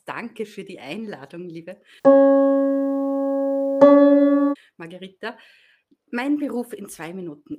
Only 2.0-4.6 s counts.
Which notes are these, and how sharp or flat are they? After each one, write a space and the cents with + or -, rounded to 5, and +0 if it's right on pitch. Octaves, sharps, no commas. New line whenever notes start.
C#4 -15
C#4 +45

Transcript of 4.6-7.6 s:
Margarita. Mein Beruf in zwei Minuten.